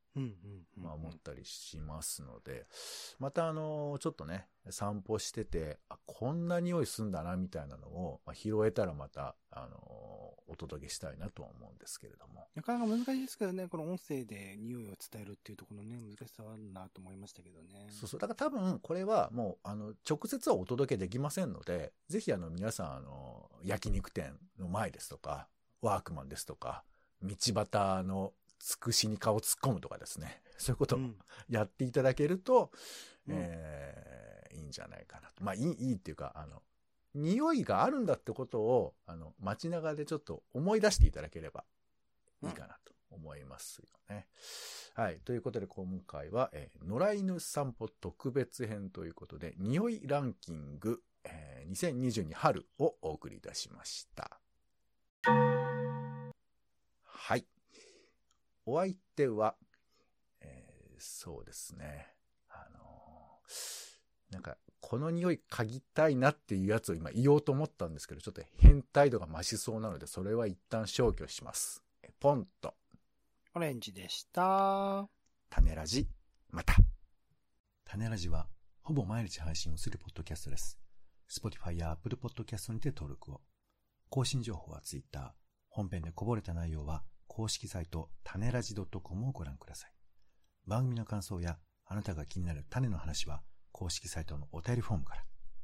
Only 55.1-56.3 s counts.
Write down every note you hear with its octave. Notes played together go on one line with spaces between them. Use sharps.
C#3 A3 B4 A#5 F#6 A#6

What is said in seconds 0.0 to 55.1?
まあ思ったりしますので、またあの、ちょっとね、散歩してて、あ、こんな匂いすんだなみたいなのを、まあ、拾えたらまた、あの、お届けしたいなとは思うんですけれども。なかなか難しいですけどね、この音声で匂いを伝えるっていうところのね、難しさはあるなと思いましたけどね。そうそう。だから多分、これはもう、あの、直接はお届けできませんので、ぜひあの、皆さん、あの、焼肉店の前ですとか、ワークマンですとか、道端のつくしに顔突っ込むとかですね。そういうことをうんやっていただけると、うんえーいいんじゃないかなと。まあ、いい、いいっていうか、あの、匂いがあるんだってことを、あの、街中でちょっと思い出していただければいいかなと思いますよね。はい。ということで、今回は、えー野良犬散歩特別編ということで、匂いランキング、えー2022春をお送りいたしました。